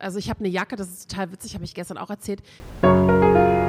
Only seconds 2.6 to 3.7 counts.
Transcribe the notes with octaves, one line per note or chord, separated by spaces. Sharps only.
F#2 C#3 F#3 C#5
A#4
G#4
F4